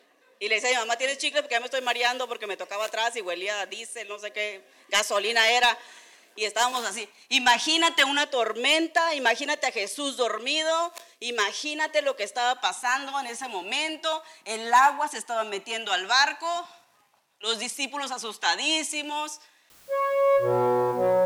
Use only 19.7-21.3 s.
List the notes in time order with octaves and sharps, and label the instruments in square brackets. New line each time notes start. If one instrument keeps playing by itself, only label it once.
[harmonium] C#5
B2
F#3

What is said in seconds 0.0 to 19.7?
Y le decía a mi mamá, ¿tienes chicle? Porque ya me estoy mareando porque me tocaba atrás y huelía a no sé qué, gasolina era y estábamos así. Imagínate una tormenta, imagínate a Jesús dormido, imagínate lo que estaba pasando en ese momento. El agua se estaba metiendo al barco, los discípulos asustadísimos,